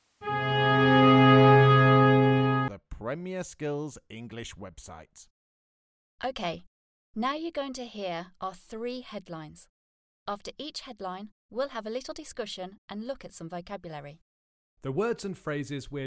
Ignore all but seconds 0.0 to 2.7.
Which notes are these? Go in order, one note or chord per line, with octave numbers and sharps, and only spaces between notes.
C3 G#4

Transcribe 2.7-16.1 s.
the Premier Skills English website. OK, now you're going to hear our three headlines. After each headline, we'll have a little discussion and look at some vocabulary. The words and phrases we're